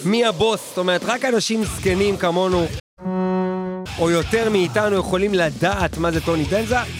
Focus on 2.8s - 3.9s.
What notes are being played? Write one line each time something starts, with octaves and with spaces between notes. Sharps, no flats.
F#3